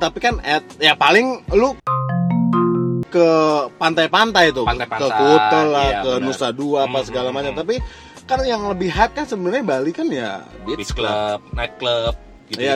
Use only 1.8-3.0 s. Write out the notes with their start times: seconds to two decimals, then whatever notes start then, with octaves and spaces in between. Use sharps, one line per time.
1.87 C3 C6 D#6
2.09 F3
2.31 A#3
2.53 F4 C6 D#6
2.75 C3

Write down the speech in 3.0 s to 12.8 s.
ke pantai-pantai tuh, Pantai-pantai, ke Kuta lah, iya, ke benar. Nusa Dua apa Hmm, segala macam. hmm. Tapi kan yang lebih hype kan sebenarnya Bali kan ya beach, Beach club, night club, gitu, Iya,